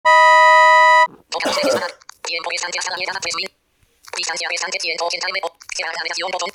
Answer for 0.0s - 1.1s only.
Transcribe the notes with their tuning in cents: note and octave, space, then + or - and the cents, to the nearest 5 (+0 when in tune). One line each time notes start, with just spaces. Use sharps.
D#5 +10 B5 -5